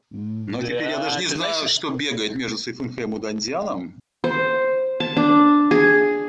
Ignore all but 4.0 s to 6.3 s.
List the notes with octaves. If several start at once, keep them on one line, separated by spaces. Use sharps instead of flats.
C5
A5
D4
G#4